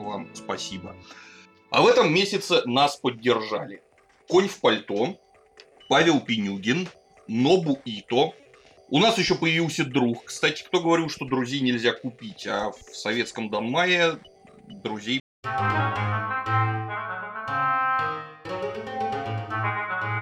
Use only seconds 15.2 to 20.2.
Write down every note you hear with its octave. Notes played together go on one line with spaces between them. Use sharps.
C3 A3
G#2 C4
A2
D#4
C#4
G#2 G#3
A3
C4
A2 C4
G#3
A3
F#3
G#3
A3
C#3 C4
D#3
E3
F#3
G#3
A3
C4
A3
C#3
A2
G#2
A2 A3
G#3
G#3
F#3
A2 G#3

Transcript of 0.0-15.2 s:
вам спасибо. А в этом месяце нас поддержали Конь в пальто, Павел Пенюгин, Нобу Ито, у нас еще появился друг. Кстати, кто говорил, что друзей нельзя купить, а в советском Донмае друзей